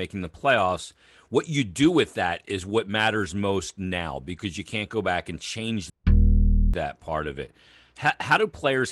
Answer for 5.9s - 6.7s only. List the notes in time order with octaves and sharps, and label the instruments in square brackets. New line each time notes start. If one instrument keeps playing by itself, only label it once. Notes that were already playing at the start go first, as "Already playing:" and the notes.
[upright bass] D#1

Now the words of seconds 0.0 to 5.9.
making the playoffs, what you do with that is what matters most now because you can't go back and change